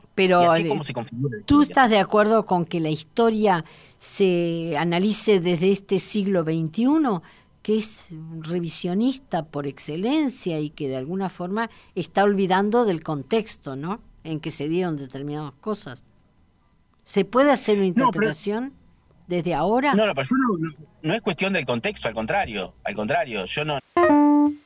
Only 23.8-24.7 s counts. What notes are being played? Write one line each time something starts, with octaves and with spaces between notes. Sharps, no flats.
F4
D#5
D4